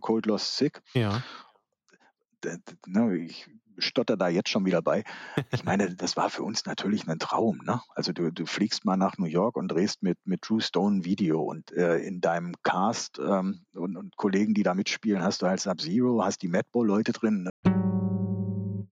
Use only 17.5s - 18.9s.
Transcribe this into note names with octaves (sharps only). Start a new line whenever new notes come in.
G#2 F#3 G3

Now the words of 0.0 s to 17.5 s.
Cold Lost Sick. Ja. Ne, ich stotter da jetzt schon wieder bei. Ich meine, das war für uns natürlich ein Traum. Ne? Also du, du fliegst mal nach New York und drehst mit, mit Drew Stone ein Video und äh, in deinem Cast ähm, und, und Kollegen, die da mitspielen, hast du halt Sub-Zero, hast die Madball-Leute drin.